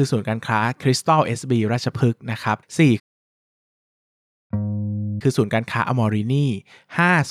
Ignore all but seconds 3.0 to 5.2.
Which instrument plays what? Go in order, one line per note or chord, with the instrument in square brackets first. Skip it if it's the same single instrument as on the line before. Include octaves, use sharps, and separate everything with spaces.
[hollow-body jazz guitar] G#2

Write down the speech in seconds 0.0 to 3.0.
คือศูนย์การค้าคริสตัล SB ราชพฤกษ์นะครับ 4.